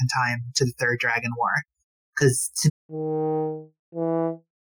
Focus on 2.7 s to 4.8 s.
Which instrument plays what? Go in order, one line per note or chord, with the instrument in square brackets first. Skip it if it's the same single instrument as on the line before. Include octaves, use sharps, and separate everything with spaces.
[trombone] D#3
E3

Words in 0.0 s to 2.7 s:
in time to the Third Dragon War. Because to